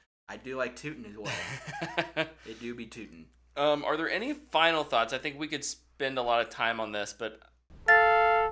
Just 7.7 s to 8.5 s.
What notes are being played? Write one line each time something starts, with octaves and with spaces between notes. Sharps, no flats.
A4 F5 A6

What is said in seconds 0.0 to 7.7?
I do like tootin' as well. it do be tootin'. um, are there any final thoughts? I think we could spend a lot of time on this, but